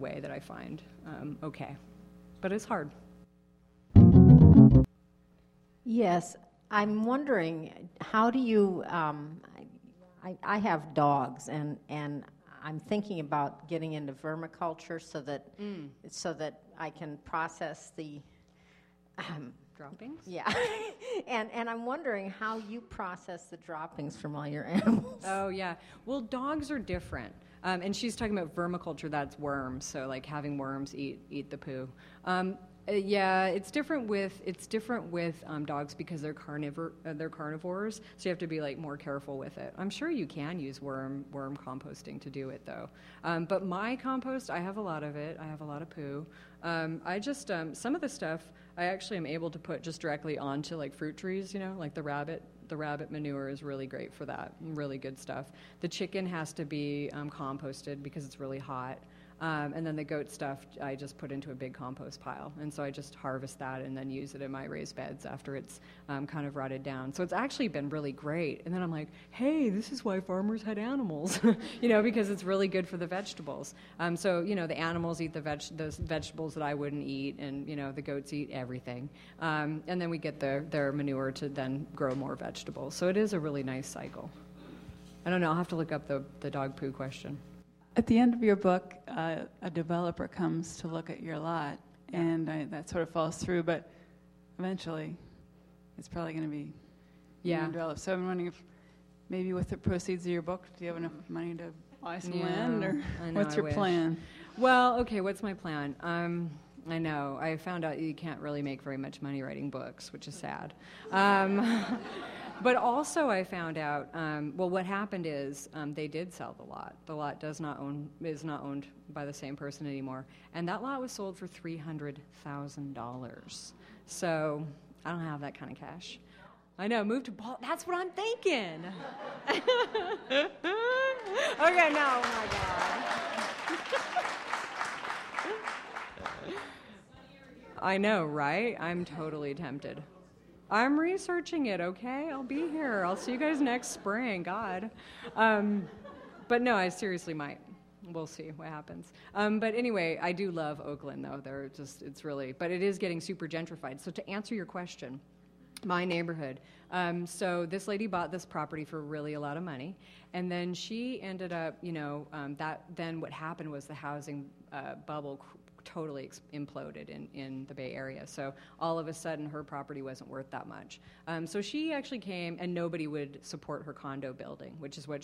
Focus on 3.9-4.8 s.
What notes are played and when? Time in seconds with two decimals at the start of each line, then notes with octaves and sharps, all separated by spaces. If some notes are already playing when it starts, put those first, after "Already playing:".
3.96 G2 A#2 F3
4.12 F2 C3 F#3
4.28 C#2 D3 E3 B3
4.41 E2 G2 D#3
4.55 C3 A3 C#4
4.71 B1 C3